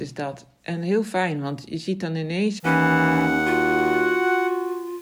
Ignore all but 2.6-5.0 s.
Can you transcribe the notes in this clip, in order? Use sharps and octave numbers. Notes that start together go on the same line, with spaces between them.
D#2 E3 C#4 F#5
F4 F#4